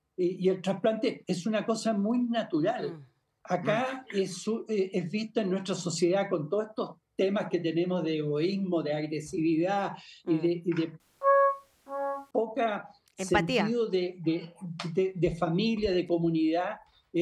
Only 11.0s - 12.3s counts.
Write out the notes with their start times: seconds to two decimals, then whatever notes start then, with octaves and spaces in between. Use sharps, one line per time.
11.24 C#5
11.89 C#4